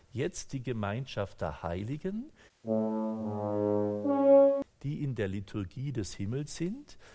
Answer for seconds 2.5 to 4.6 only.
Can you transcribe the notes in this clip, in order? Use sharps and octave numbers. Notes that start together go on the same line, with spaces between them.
A2
G#2
C#4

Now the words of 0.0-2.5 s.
Jetzt die Gemeinschaft der Heiligen,